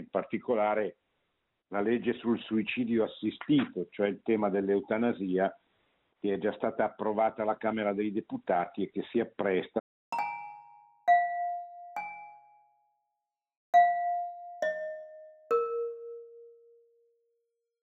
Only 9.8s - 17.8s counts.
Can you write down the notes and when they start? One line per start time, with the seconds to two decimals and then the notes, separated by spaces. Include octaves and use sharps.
10.12 A#5
10.19 G#5
11.08 F5
11.96 G#5
13.74 F5
14.62 D#5
15.51 A#4